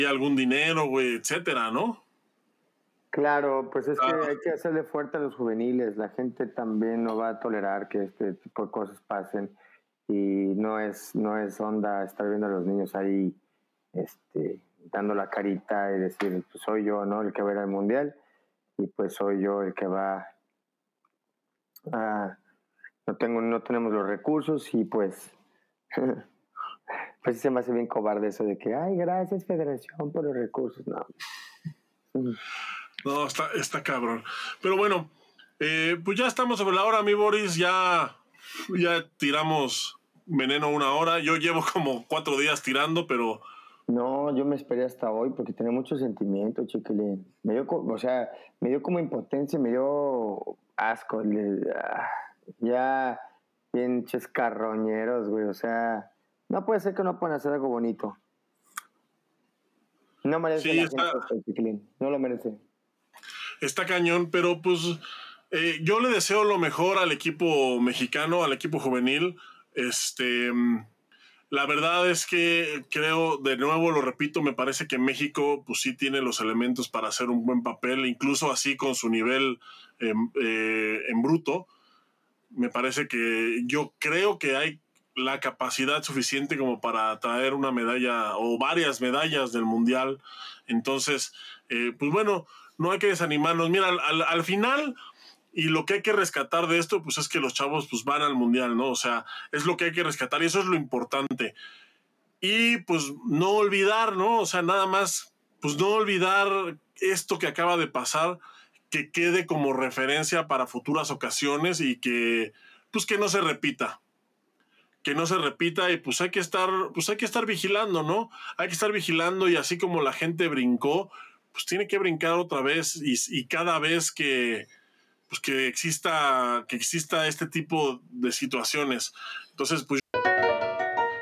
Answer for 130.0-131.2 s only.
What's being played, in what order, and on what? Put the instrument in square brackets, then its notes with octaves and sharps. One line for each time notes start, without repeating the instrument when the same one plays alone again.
[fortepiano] B4
[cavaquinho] F#4 [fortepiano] C#5
[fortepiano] E5
[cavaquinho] A#4
[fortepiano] D5
[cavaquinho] A#4 [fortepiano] E5
[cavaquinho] F#4
[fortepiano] A#4 [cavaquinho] A#5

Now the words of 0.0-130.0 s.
algún dinero, güey, etcétera, ¿no? Claro, pues es que ah. hay que hacerle fuerte a los juveniles. La gente también no va a tolerar que este tipo de cosas pasen y no es no es onda estar viendo a los niños ahí este dando la carita y decir, pues soy yo, ¿no? El que va a ir al mundial y pues soy yo el que va a no tengo no tenemos los recursos y pues pues se me hace bien cobarde eso de que, ay, gracias Federación por los recursos, no. No, está, está cabrón. Pero bueno, eh, pues ya estamos sobre la hora, mi Boris. Ya, ya tiramos veneno una hora. Yo llevo como cuatro días tirando, pero. No, yo me esperé hasta hoy porque tenía mucho sentimiento, chiquilín. Me dio, o sea, me dio como impotencia, me dio asco. Ah, ya, pinches carroñeros, güey. O sea, no puede ser que no puedan hacer algo bonito. No merece la gente, chiquilín. No lo merece está cañón, pero pues eh, yo le deseo lo mejor al equipo mexicano, al equipo juvenil. Este, la verdad es que creo, de nuevo lo repito, me parece que México pues sí tiene los elementos para hacer un buen papel, incluso así con su nivel em, eh, en bruto. Me parece que yo creo que hay la capacidad suficiente como para traer una medalla o varias medallas del mundial. Entonces, eh, pues bueno, no hay que desanimarnos. Mira, al, al, final, y lo que hay que rescatar de esto, pues es que los chavos pues van al mundial, ¿no? O sea, es lo que hay que rescatar y eso es lo importante. Y pues no olvidar, ¿no? O sea, nada más, pues no olvidar esto que acaba de pasar, que quede como referencia para futuras ocasiones y que, pues que no se repita que no se repita y pues hay que estar, pues hay que estar vigilando, ¿no? Hay que estar vigilando y así como la gente brincó, pues tiene que brincar otra vez y, cada vez que, pues que exista, que exista este tipo de situaciones. Entonces, pues